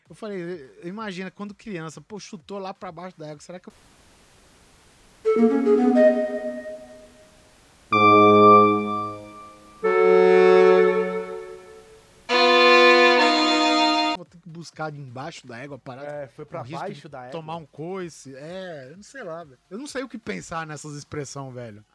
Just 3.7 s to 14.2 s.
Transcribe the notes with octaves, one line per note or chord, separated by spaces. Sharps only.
A4
A#3
C#4
G#4
B3
D#5
G#2 D6
F#3 A4
B3 F4
D#4 F5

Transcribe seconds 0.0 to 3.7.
Eu falei, imagina, quando criança, pô, chutou lá pra baixo da égua, será que eu